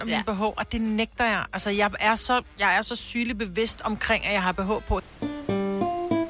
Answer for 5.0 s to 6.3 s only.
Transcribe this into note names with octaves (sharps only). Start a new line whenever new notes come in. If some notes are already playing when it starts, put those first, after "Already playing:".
D4
G3
F4
E4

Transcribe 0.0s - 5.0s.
om ja. Min BH, og det nægter jeg. Altså, jeg er, så, jeg er så sygelig bevidst omkring, at jeg har BH på